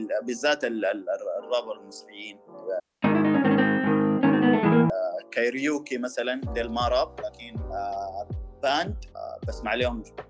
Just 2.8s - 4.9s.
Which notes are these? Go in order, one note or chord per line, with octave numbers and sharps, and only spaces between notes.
G#2 D#3 D#4
E4
D#4
C#4
G#2 D#3 C4
C#4
C4
G#2 D#3
G#2 D#3 C#4
C4
B3
A3
A2 E3 G#3
A#3